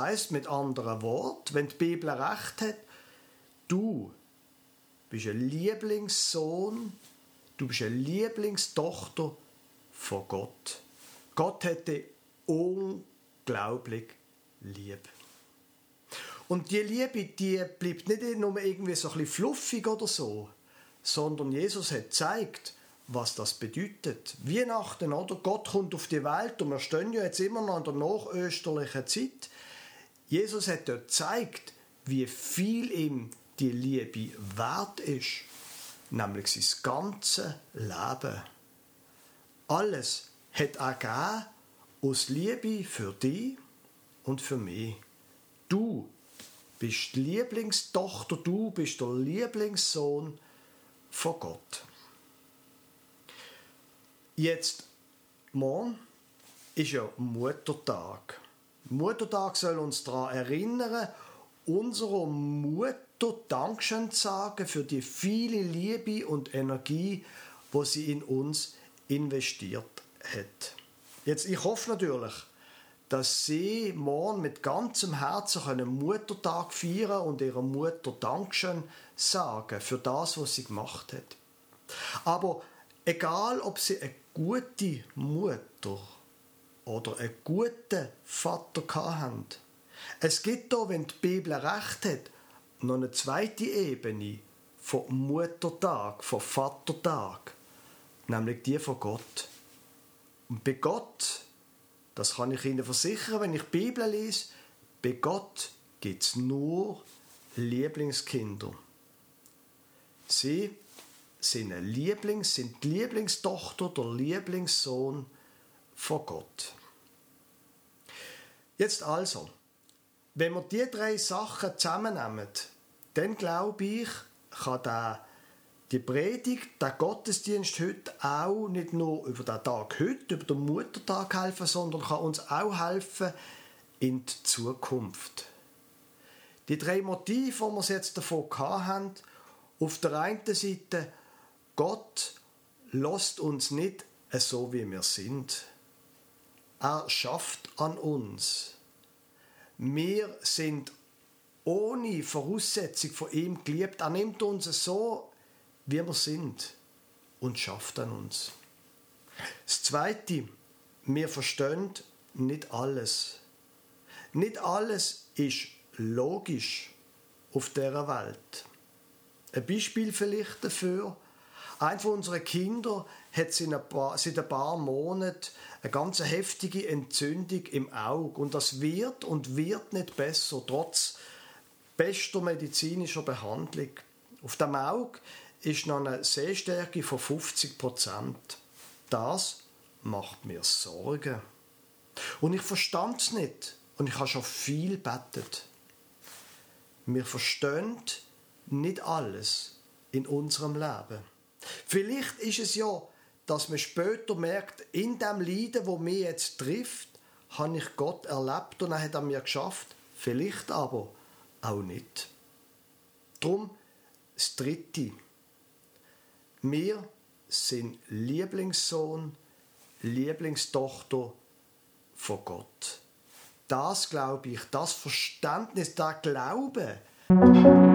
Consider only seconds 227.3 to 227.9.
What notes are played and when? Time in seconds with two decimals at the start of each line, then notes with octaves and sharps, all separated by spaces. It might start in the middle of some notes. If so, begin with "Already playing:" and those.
Already playing: F#3
227.42 B3
227.65 C#4